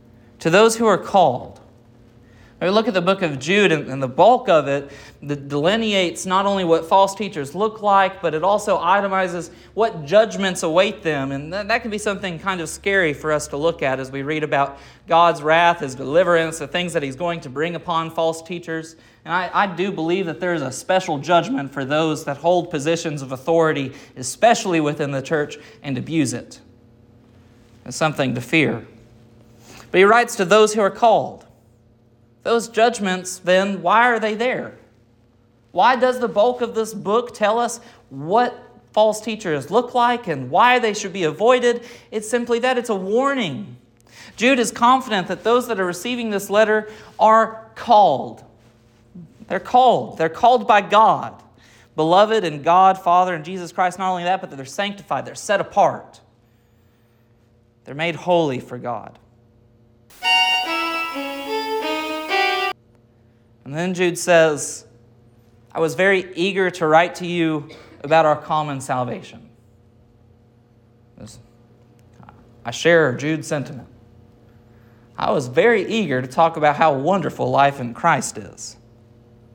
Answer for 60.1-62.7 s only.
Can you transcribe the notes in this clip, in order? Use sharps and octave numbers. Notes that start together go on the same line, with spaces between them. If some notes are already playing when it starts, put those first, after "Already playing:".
F#5 A#5
E4 E6
C#4
A4
D#4
F#4 G4